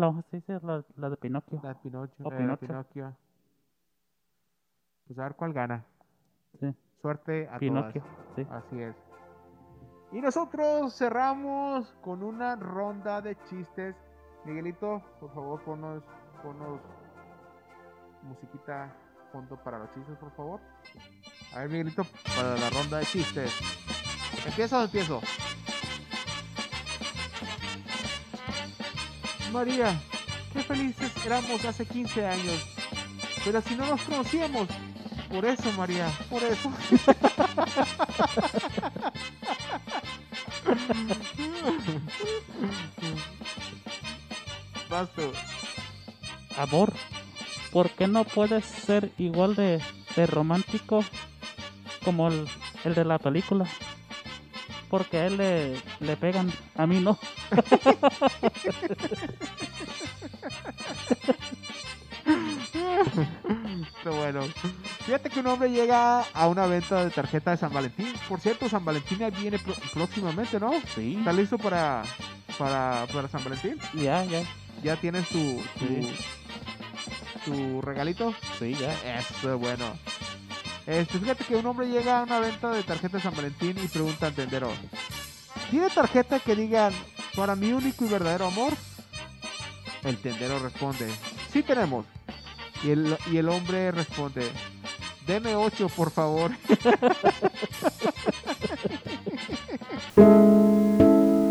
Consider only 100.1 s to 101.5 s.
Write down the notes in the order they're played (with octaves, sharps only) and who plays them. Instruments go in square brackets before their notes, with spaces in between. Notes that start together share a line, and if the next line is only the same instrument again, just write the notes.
[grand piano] G#3 [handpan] C#4 E4 A4 E5
[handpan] C#4 E4 A4 E5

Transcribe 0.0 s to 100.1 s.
La, sí, sí, la, la de Pinocchio. La de Pinocho, O eh, Pinocho. Pinocchio. Pues a ver cuál gana. Sí. Suerte a Pinocchio. todas. Sí. Así es. Y nosotros cerramos con una ronda de chistes. Miguelito, por favor, ponnos, ponnos musiquita fondo para los chistes, por favor. A ver, Miguelito, para la ronda de chistes. ¿Empiezo o empiezo? María, qué felices éramos hace 15 años. Pero si no nos conocíamos. Por eso, María, por eso. Vas tú. amor, ¿por qué no puedes ser igual de, de romántico como el, el de la película? Porque a él le, le pegan, a mí no. Está bueno. Fíjate que un hombre llega a una venta de tarjeta de San Valentín. Por cierto, San Valentín ya viene próximamente, ¿no? Sí, ¿Estás listo para, para, para San Valentín? ya, ya, ¿Ya tienes tu, tu, Sí. Tu regalito? sí, ya. Eso, bueno. Este, fíjate que un hombre llega a una venta de tarjeta de San Valentín y pregunta al tendero, ¿tiene tarjeta que digan para mi único y verdadero amor? El tendero responde, sí tenemos. Y el, y el hombre responde, deme ocho, por favor.